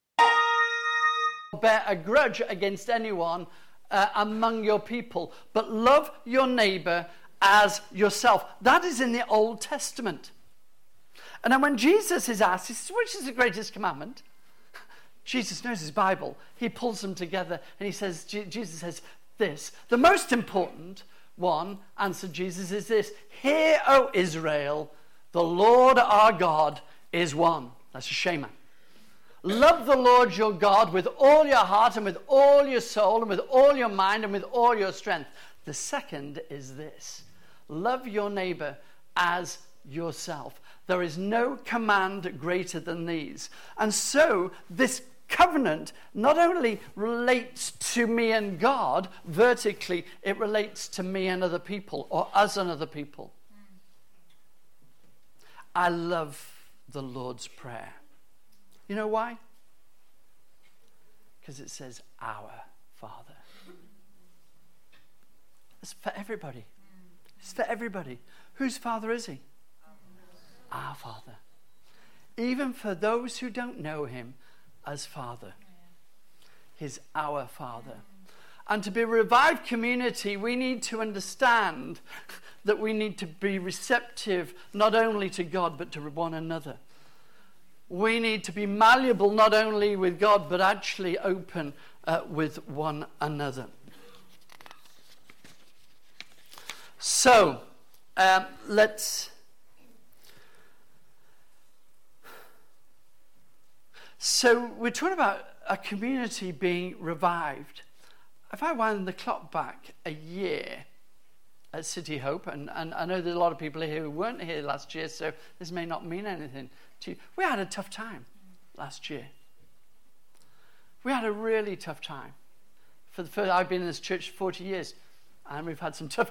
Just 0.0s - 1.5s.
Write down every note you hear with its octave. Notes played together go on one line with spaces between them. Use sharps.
A#4 A#5 D#6 A#6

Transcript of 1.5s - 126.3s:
bear a grudge against anyone uh, among your people, but love your neighbor as yourself. That is in the Old Testament. And then when Jesus is asked, he says, which is the greatest commandment? Jesus knows his Bible. He pulls them together and he says, Jesus says this. The most important one, answered Jesus, is this Hear, O Israel, the Lord our God is one. That's a Shema. Love the Lord your God with all your heart and with all your soul and with all your mind and with all your strength. The second is this love your neighbor as yourself. There is no command greater than these. And so, this covenant not only relates to me and God vertically, it relates to me and other people, or us and other people. I love the Lord's Prayer. You know why? Because it says, Our Father. It's for everybody. It's for everybody. Whose father is he? Our Father. Even for those who don't know him as Father. He's our Father. And to be a revived community, we need to understand that we need to be receptive not only to God but to one another. We need to be malleable not only with God but actually open uh, with one another. So, um, let's. So, we're talking about a community being revived. If I wind the clock back a year at City Hope, and, and I know there's a lot of people here who weren't here last year, so this may not mean anything to you. We had a tough time last year. We had a really tough time. For the first, I've been in this church 40 years and we've had some tough